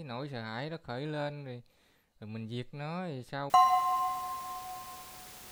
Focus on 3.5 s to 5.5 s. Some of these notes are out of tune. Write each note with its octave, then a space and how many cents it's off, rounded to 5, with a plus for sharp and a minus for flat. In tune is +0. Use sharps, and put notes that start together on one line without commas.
F#5 -5 C6 +10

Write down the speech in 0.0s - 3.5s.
nỗi sợ hãi nó khởi lên rồi rồi mình diệt nó thì sau